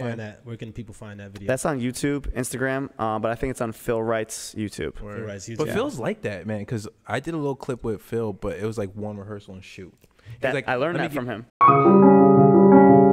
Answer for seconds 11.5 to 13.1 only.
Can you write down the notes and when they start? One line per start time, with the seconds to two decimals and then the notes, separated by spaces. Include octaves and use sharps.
11.61 C#6
11.68 C#3 D#6
11.85 G3
12.02 C#4
12.20 C#3
12.37 C#3
12.54 G3
12.72 C#4
12.89 C#3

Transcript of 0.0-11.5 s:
find that? Where can people find that video? That's on YouTube, Instagram, uh, but I think it's on Phil Wright's YouTube. Phil Wright's But YouTube. Phil's like that, man, because I did a little clip with Phil, but it was like one rehearsal and shoot. That- like, I learned "Let me that from him.